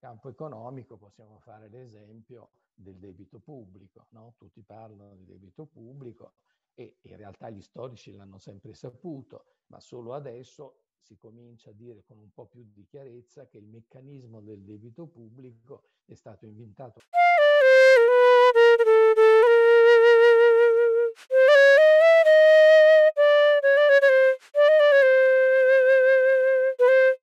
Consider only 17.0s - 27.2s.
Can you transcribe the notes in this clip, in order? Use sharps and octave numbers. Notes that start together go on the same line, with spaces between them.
F5
D5
C5
A#4
B4
A#4
A#4
A4
A4
B4
A#4
C5
D5
C#5
D#5
E5
D#5
D5
C#5
D5
C#5
C#5
C5
D5
D#5
D5
C#5
C5
B4
C5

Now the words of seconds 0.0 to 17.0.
campo economico possiamo fare l'esempio del debito pubblico. No? Tutti parlano di debito pubblico e in realtà gli storici l'hanno sempre saputo, ma solo adesso si comincia a dire con un po' più di chiarezza che il meccanismo del debito pubblico è stato inventato